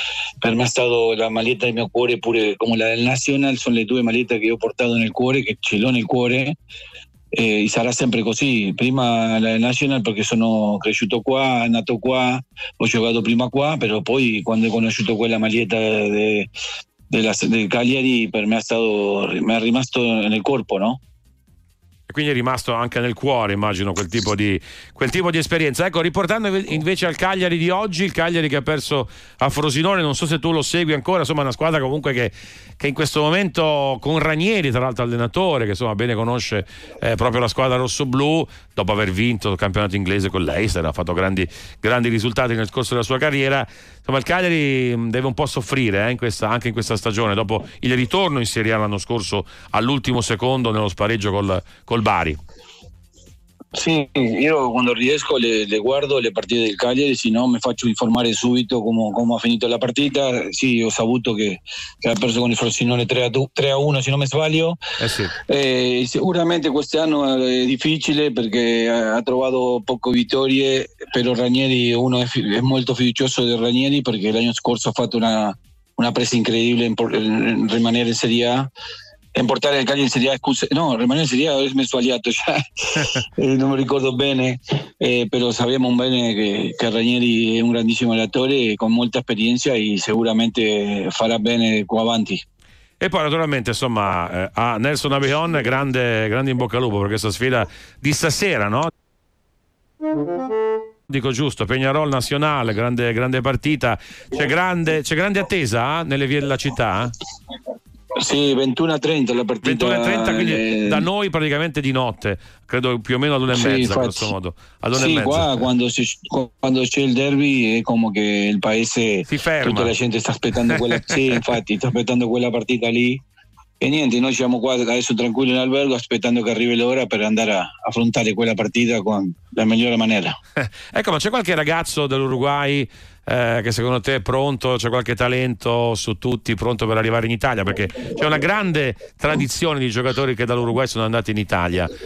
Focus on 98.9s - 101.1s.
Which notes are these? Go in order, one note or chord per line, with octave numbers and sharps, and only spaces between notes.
D#4
D3
F3
C4
A3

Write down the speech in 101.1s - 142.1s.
Dico giusto, Peñarol Nazionale, grande, grande partita, c'è grande, c'è grande attesa eh, nelle vie della città? Sì, 21 a 30 la partita. 21 a 30, quindi eh... da noi praticamente di notte, credo più o meno ad una e sì, mezza, grosso modo. Ad una sì, e qua quando, si, quando, c'è il derby è come che il paese, si ferma. tutta la gente sta aspettando quella, sì, infatti, sta aspettando quella partita lì. E niente, noi siamo qua adesso tranquilli in albergo aspettando che arrivi l'ora per andare a affrontare quella partita con la migliore maniera. ecco, ma c'è qualche ragazzo dell'Uruguay eh, che secondo te è pronto, c'è qualche talento su tutti pronto per arrivare in Italia? Perché c'è una grande tradizione di giocatori che dall'Uruguay sono andati in Italia,